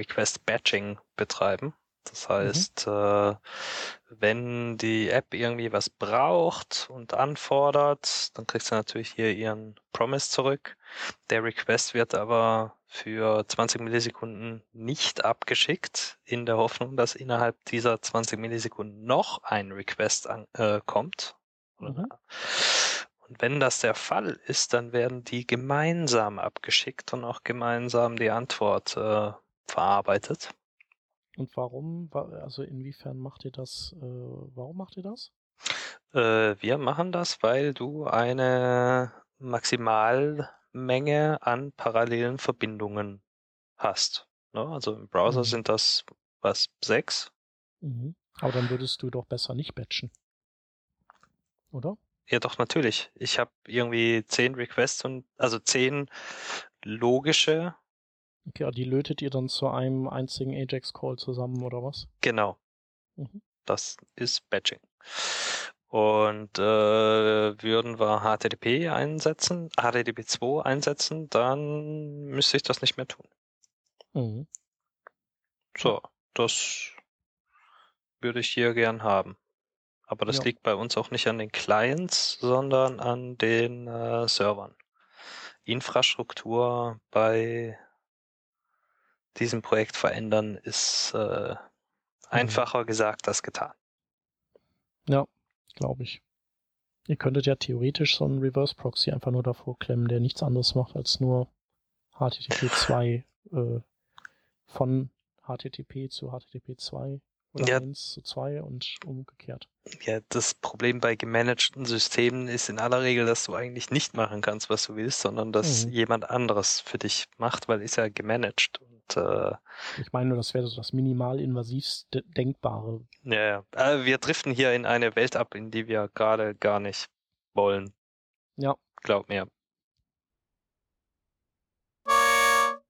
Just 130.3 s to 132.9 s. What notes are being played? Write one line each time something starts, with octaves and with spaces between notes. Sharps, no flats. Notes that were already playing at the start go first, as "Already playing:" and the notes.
A#3 C#5 D5